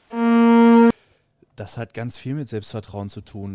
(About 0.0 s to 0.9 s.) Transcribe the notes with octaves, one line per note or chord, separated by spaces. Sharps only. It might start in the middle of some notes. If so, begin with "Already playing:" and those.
A#3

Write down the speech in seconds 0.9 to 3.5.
das hat ganz viel mit Selbstvertrauen zu tun.